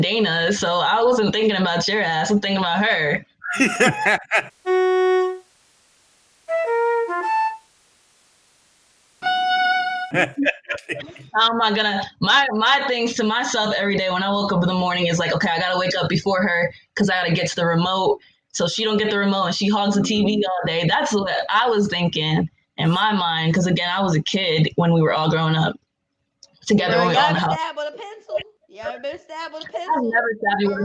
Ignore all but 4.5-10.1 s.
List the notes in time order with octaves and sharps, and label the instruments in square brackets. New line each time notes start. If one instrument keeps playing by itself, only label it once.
[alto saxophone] F#4
[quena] E5
A#4
F4
A5
[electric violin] F#5